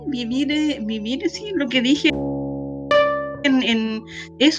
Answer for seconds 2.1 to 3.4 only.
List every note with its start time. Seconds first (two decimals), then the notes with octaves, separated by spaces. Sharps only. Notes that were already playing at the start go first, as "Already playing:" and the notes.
Already playing: C#2
2.91 D5